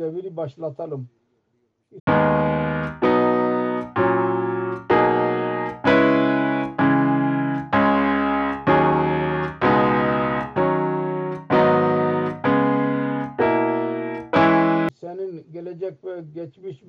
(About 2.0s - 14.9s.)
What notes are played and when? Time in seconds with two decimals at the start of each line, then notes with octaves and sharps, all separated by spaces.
2.07 D#2 D#3 G#3 B3
3.02 B2 F#3 B3 D#4
3.96 A#2 F#3 C#4
4.90 B2 F#3 A#3 D#4 G#4
5.84 C#3 G#3 C#4 E4 B4
6.78 C#3 E3 G#3
7.73 C#2 C#3 G#3 C#4
8.67 D#2 D#3 F#3 C#4 G#4
9.61 C#2 B2 G#3 B3 D#4
10.56 D#3 F#3 C#4
11.50 G#2 D#3 F#3 B3 D#4
12.44 C#3 G#3 B3
13.39 B2 A#3 E4
14.33 E3 G#3 C#4 E4 B4